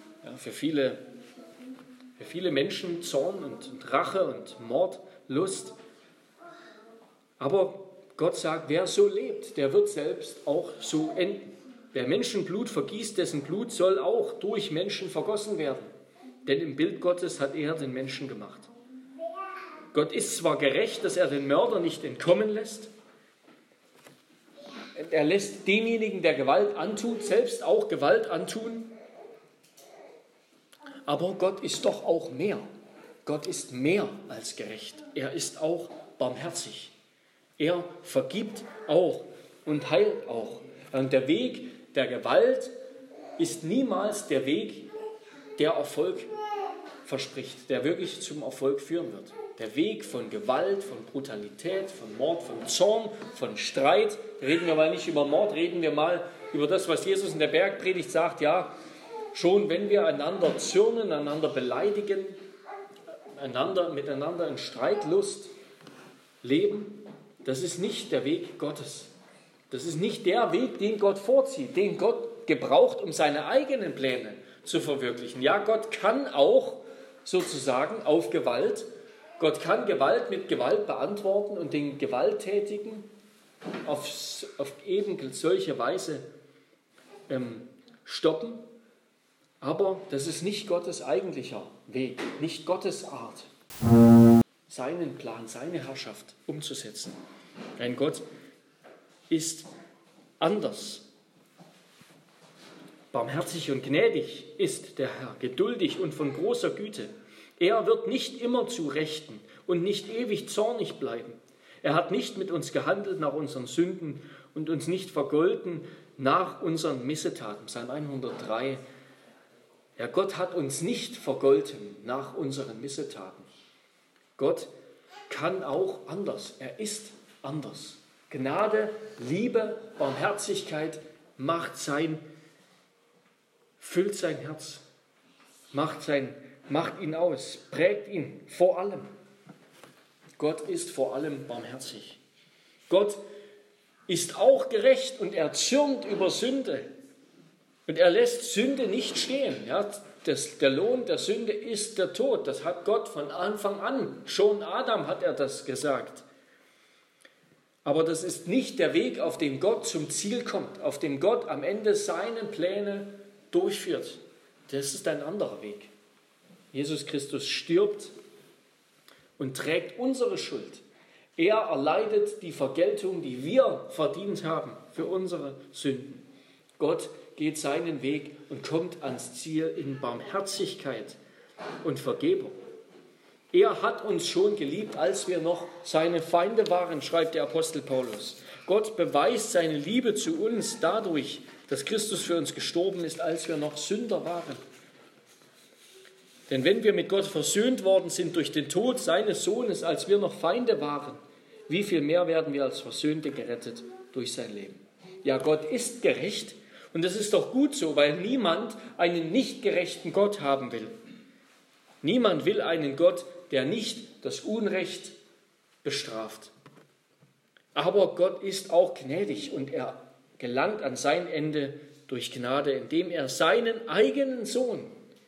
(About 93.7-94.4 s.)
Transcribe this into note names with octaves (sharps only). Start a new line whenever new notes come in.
A#2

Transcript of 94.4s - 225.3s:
seinen Plan, seine Herrschaft umzusetzen. Ein Gott ist anders. Barmherzig und gnädig ist der Herr, geduldig und von großer Güte. Er wird nicht immer zu Rechten und nicht ewig zornig bleiben. Er hat nicht mit uns gehandelt nach unseren Sünden und uns nicht vergolten nach unseren Missetaten. Psalm 103, ja, Gott hat uns nicht vergolten nach unseren Missetaten. Gott kann auch anders. Er ist anders. Gnade, Liebe, Barmherzigkeit macht sein, füllt sein Herz, macht, sein, macht ihn aus, prägt ihn vor allem. Gott ist vor allem barmherzig. Gott ist auch gerecht und er zürnt über Sünde. Und er lässt Sünde nicht stehen. Ja, das, der Lohn der Sünde ist der Tod. Das hat Gott von Anfang an. Schon Adam hat er das gesagt. Aber das ist nicht der Weg, auf dem Gott zum Ziel kommt, auf dem Gott am Ende seine Pläne durchführt. Das ist ein anderer Weg. Jesus Christus stirbt und trägt unsere Schuld. Er erleidet die Vergeltung, die wir verdient haben für unsere Sünden. Gott geht seinen Weg und kommt ans Ziel in Barmherzigkeit und Vergebung. Er hat uns schon geliebt, als wir noch seine Feinde waren, schreibt der Apostel Paulus. Gott beweist seine Liebe zu uns dadurch, dass Christus für uns gestorben ist, als wir noch Sünder waren. Denn wenn wir mit Gott versöhnt worden sind durch den Tod seines Sohnes, als wir noch Feinde waren, wie viel mehr werden wir als Versöhnte gerettet durch sein Leben? Ja, Gott ist gerecht und das ist doch gut so, weil niemand einen nicht gerechten Gott haben will. Niemand will einen Gott, der nicht das Unrecht bestraft. Aber Gott ist auch gnädig und er gelangt an sein Ende durch Gnade, indem er seinen eigenen Sohn